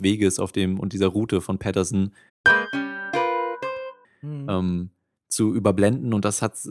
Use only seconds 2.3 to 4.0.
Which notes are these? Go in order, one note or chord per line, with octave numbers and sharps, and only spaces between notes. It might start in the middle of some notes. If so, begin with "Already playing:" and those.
G#3 A#3 B4 G6
G3 C#4
F4 A#4 B4
C5